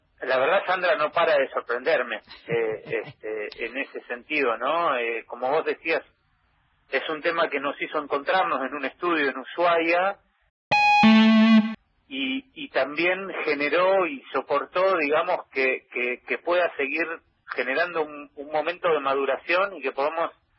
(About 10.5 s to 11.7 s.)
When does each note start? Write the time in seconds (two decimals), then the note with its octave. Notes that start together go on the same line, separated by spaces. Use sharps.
10.72 G#5
11.03 A3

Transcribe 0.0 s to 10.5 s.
la verdad Sandra no para de sorprenderme eh, este, en ese sentido, ¿no? Eh, como vos decías, es un tema que nos hizo encontrarnos en un estudio en Ushuaia